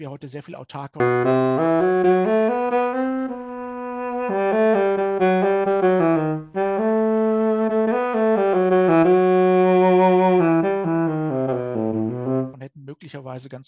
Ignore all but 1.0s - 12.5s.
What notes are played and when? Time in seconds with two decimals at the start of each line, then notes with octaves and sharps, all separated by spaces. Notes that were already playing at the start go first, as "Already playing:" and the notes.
Already playing: B2
1.25 C3
1.58 E3
1.80 F#3
2.04 F#3
2.26 A3
2.49 B3
2.71 B3
2.94 C4
3.29 B3
4.29 G3
4.52 A3
4.74 G3
4.97 G3
5.20 F#3
5.43 G3
5.66 G3
5.82 F#3
6.00 E3
6.16 D#3
6.55 G3
6.78 A3
7.69 A3
7.87 A3
7.92 B3
8.14 A3
8.37 G3
8.54 F#3
8.71 F#3
8.88 E3
9.05 F#3
10.40 E3
10.63 G3
10.85 E3
11.08 D#3
11.30 C3
11.48 C3
11.53 B2
11.76 A2
11.93 A2
12.10 B2
12.26 C3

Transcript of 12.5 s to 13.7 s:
und hätten möglicherweise ganz